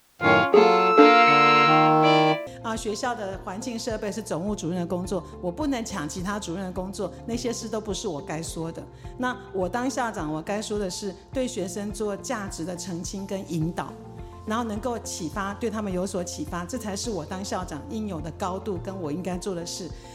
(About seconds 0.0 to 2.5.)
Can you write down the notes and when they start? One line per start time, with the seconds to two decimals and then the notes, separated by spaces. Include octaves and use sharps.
0.22 F#2 A2 D#3 C#4 F4 F5
0.54 F#3 A#3 F4 G#4 A4 E6
0.98 A#3 D4 F4 A4 F5
1.28 D3 C#7
1.67 D#3
2.01 E4 D5